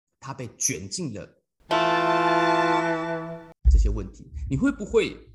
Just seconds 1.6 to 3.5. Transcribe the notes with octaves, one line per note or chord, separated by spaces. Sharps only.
E3 A3 F4 A5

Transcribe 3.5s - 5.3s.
这些问题。你会不会